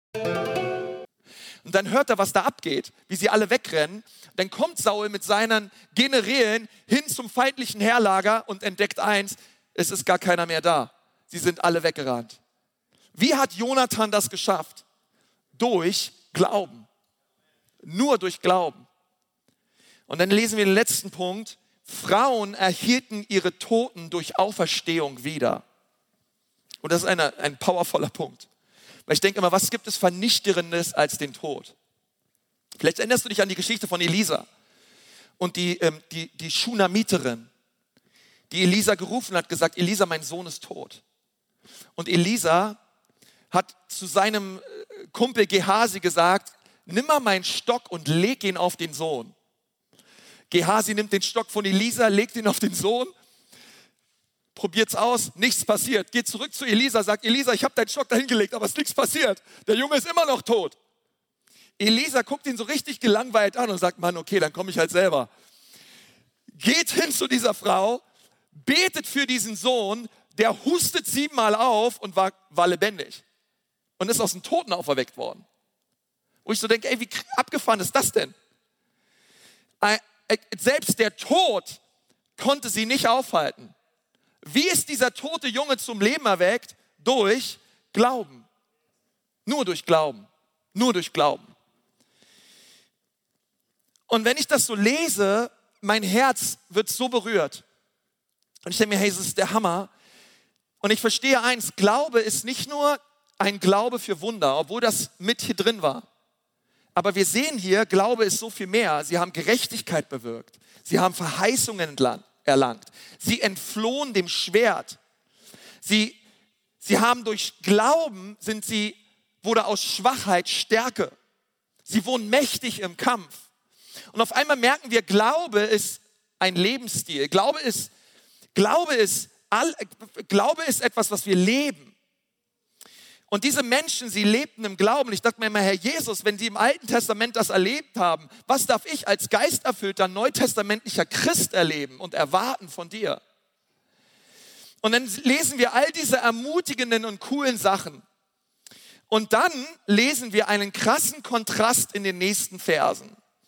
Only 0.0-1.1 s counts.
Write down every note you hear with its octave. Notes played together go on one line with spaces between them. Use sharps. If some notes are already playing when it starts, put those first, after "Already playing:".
A3
F3
G4
C4
F#4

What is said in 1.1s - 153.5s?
Und dann hört er, was da abgeht, wie sie alle wegrennen. Dann kommt Saul mit seinen Generälen hin zum feindlichen Heerlager und entdeckt eins, es ist gar keiner mehr da. Sie sind alle weggerannt. Wie hat Jonathan das geschafft? Durch Glauben. Nur durch Glauben. Und dann lesen wir den letzten Punkt. Frauen erhielten ihre Toten durch Auferstehung wieder. Und das ist eine, ein powervoller Punkt. Weil ich denke immer, was gibt es Vernichterendes als den Tod? Vielleicht erinnerst du dich an die Geschichte von Elisa und die, ähm, die, die Schunamiterin, die Elisa gerufen hat, gesagt, Elisa, mein Sohn ist tot. Und Elisa hat zu seinem äh, Kumpel Gehasi gesagt, nimm mal meinen Stock und leg ihn auf den Sohn. Gehasi nimmt den Stock von Elisa, legt ihn auf den Sohn, probiert's aus, nichts passiert. Geht zurück zu Elisa, sagt Elisa, ich habe deinen Stock dahin gelegt, aber es ist nichts passiert. Der Junge ist immer noch tot. Elisa guckt ihn so richtig gelangweilt an und sagt, Mann, okay, dann komme ich halt selber. Geht hin zu dieser Frau, betet für diesen Sohn, der hustet siebenmal auf und war, war lebendig und ist aus dem Toten auferweckt worden. Wo ich so denke, ey, wie abgefahren ist das denn? Selbst der Tod konnte sie nicht aufhalten. Wie ist dieser tote Junge zum Leben erweckt? Durch Glauben. Nur durch Glauben. Nur durch Glauben. Und wenn ich das so lese, mein Herz wird so berührt. Und ich denke mir, hey, das ist der Hammer. Und ich verstehe eins, Glaube ist nicht nur ein Glaube für Wunder, obwohl das mit hier drin war. Aber wir sehen hier, Glaube ist so viel mehr. Sie haben Gerechtigkeit bewirkt. Sie haben Verheißungen erlangt. Sie entflohen dem Schwert. Sie, sie haben durch Glauben sind sie, wurde aus Schwachheit Stärke. Sie wurden mächtig im Kampf. Und auf einmal merken wir, Glaube ist ein Lebensstil. Glaube ist, Glaube ist, all, Glaube ist etwas, was wir leben. Und diese Menschen, sie lebten im Glauben. Ich dachte mir immer, Herr Jesus, wenn die im Alten Testament das erlebt haben, was darf ich als geisterfüllter neutestamentlicher Christ erleben und erwarten von dir? Und dann lesen wir all diese ermutigenden und coolen Sachen. Und dann lesen wir einen krassen Kontrast in den nächsten Versen.